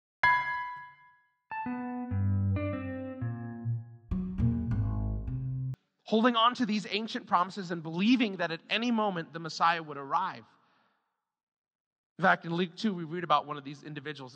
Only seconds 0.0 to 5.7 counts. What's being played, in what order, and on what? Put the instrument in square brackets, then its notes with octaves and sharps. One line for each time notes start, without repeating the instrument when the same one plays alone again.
[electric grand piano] B5 G#6 C7
[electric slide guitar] A5
B3
G2
D4
C4
A#2
[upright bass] F#3
E2 A#2
G#1
C3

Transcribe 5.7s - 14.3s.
holding on to these ancient promises and believing that at any moment the Messiah would arrive. In fact, in Luke 2, we read about one of these individuals.